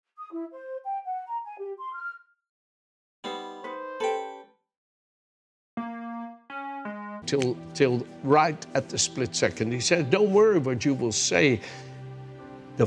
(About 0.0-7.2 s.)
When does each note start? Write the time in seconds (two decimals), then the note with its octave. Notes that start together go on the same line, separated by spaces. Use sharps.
0.17 D#6
0.32 E4
0.52 C5
0.84 G5
1.06 F#5
1.27 A#5
1.45 G#5
1.58 G4
1.78 C6
1.94 F6
3.24 G3 B3 D#4 C5
3.64 D#4 B4 C5
4.00 C#4 G4 A4 B4 G5
5.77 A#3
6.50 C#4
6.85 G#3